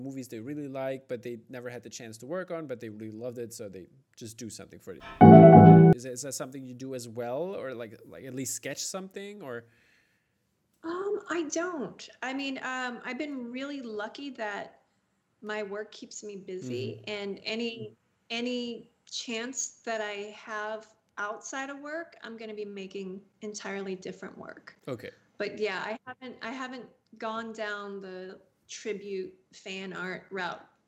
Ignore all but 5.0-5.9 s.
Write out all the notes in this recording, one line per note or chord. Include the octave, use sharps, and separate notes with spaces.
A2 E3 G3 F#5
E5
E5
A2 E3 G3 F#5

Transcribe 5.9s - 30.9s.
Is that, is that something you do as well, or like like at least sketch something, or? Um, I don't. I mean, um, I've been really lucky that my work keeps me busy, mm-hmm. and any any chance that I have outside of work, I'm going to be making entirely different work. Okay. But yeah, I haven't I haven't gone down the tribute fan art route